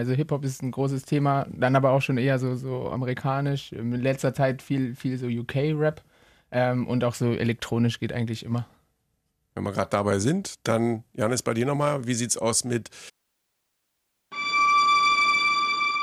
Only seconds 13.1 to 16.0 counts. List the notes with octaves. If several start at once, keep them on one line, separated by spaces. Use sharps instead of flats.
D6 D7